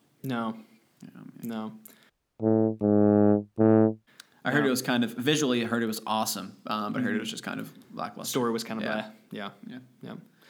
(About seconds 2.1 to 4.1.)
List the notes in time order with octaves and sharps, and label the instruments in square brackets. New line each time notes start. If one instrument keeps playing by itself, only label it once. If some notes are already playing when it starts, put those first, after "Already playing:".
[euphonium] A2
G#2
A2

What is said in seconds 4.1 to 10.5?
I heard it was kind of visually. I heard it was awesome, um, but I heard it mm-hmm. was just kind of lackluster. Story was kind of yeah. yeah, yeah, yeah,